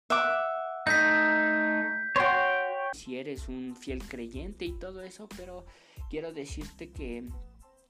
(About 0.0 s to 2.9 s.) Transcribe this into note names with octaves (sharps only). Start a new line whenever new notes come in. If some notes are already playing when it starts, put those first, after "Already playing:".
E5 F#5 D6
A3 D#4 G6 B6
F#4 C#5 G5 C6